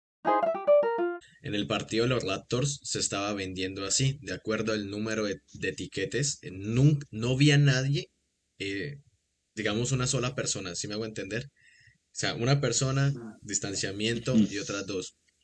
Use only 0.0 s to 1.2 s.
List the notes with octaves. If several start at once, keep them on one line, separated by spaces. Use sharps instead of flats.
D#4 E4 G#4 C5
E5 F5
G4
D5
A#4
F4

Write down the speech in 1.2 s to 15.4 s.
En el partido de los Raptors se estaba vendiendo así, de acuerdo al número de, etiquetes. No, no vi a nadie, eh, digamos una sola persona, si me hago entender. O sea, una persona, distanciamiento y otras dos